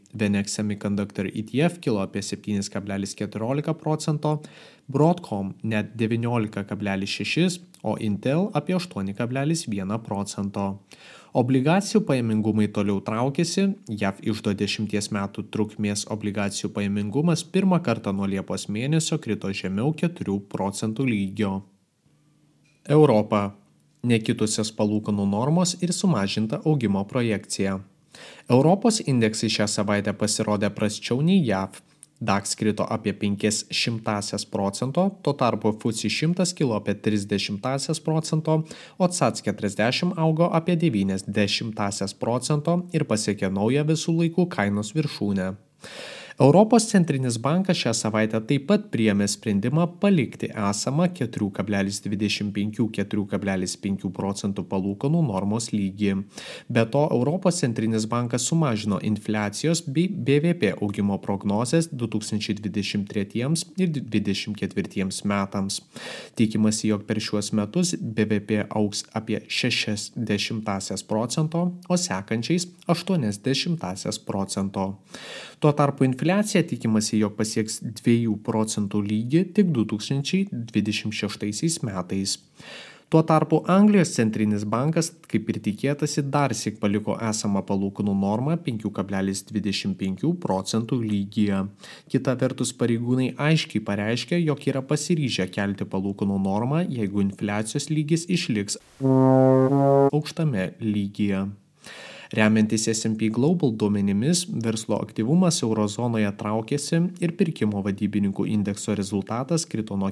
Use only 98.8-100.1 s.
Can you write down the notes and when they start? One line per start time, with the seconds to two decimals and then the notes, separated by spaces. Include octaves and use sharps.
99.02 C3
99.68 C#3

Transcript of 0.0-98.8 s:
Venex Semiconductor ETF kilo apie 7,14 procento, Broadcom net 19,6, o Intel apie 8,1 procento. Obligacijų pajamingumai toliau traukėsi, JAV išdo 10 metų trukmės obligacijų pajamingumas pirmą kartą nuo Liepos mėnesio krito žemiau 4 procentų lygio. Europa. Nekitusios palūkanų normos ir sumažinta augimo projekcija. Europos indeksai šią savaitę pasirodė prasčiau nei JAV DAX krito apie 0,05 procento, tuo tarpu FUCI 100 kilo apie 0,30 procento, o CAC 40 augo apie 0,90 procento ir pasiekė naują visų laikų kainos viršūnę. Europos centrinis bankas šią savaitę taip pat priėmė sprendimą palikti esamą 4,25-4,5 procentų palūkanų normos lygį. Be to, Europos centrinis bankas sumažino infliacijos bei BVP augimo prognozes 2023 ir 2024 metams. Tikimasi, jog per šiuos metus BVP auks apie 60 procento, o sekančiais 80 procento. Tuo tarpu infliacija infliacija tikimasi, jog pasieks 2 procentų lygį tik 2026 metais. Tuo tarpu Anglijos centrinis bankas, kaip ir tikėtasi, dar sik paliko esamą palūkanų normą 5,25 procentų lygyje. Kita vertus, pareigūnai aiškiai pareiškia, jog yra pasiryžę kelti palūkanų normą, jeigu infliacijos lygis išliks